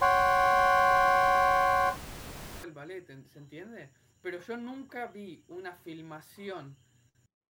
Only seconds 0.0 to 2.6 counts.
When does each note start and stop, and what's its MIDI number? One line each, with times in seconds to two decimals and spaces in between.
0.02 1.89 73
0.02 1.89 78
0.02 1.89 79
0.02 1.89 84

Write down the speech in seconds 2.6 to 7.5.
el ballet, ¿se entiende? Pero yo nunca vi una filmación